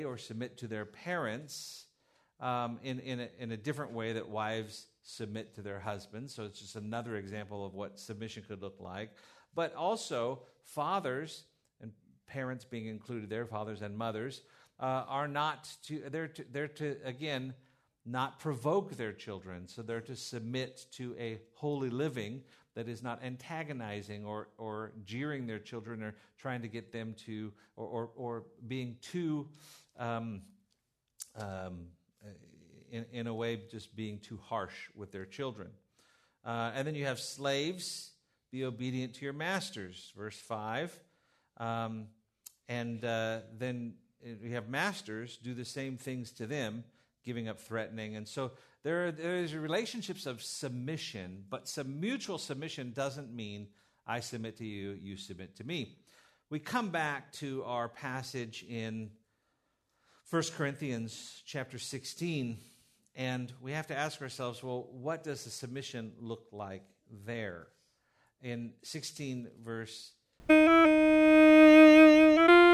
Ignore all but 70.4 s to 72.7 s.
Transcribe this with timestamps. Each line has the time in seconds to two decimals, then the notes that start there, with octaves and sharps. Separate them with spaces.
70.50 D#4
70.67 E4
70.86 D#4
72.37 E4
72.48 F4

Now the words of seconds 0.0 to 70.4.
or submit to their parents um, in, in, a, in a different way that wives submit to their husbands. So it's just another example of what submission could look like. But also, fathers and parents being included there, fathers and mothers, uh, are not to, they're to, they're to, again, not provoke their children. So they're to submit to a holy living that is not antagonizing or, or jeering their children or trying to get them to, or, or, or being too, um, um, in, in a way, just being too harsh with their children. Uh, and then you have slaves, be obedient to your masters, verse 5. Um, and uh, then you have masters, do the same things to them, giving up threatening. And so there, are, there is relationships of submission, but some mutual submission doesn't mean I submit to you, you submit to me. We come back to our passage in 1 Corinthians chapter 16 and we have to ask ourselves, well, what does the submission look like there? In 16, verse